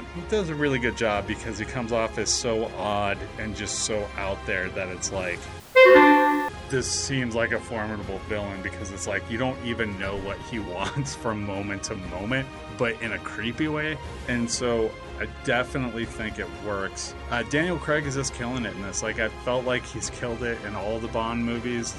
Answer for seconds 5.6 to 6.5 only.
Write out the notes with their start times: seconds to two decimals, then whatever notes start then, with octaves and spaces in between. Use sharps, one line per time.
5.76 C5
5.85 F#4
5.95 D4